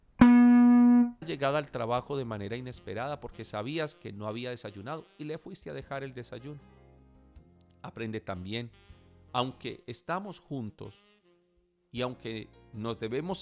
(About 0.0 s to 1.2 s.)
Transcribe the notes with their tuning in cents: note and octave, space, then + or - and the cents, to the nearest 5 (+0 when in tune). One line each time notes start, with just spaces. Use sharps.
B3 -35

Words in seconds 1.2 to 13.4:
llegada al trabajo de manera inesperada porque sabías que no había desayunado y le fuiste a dejar el desayuno. Aprende también aunque estamos juntos y aunque nos debemos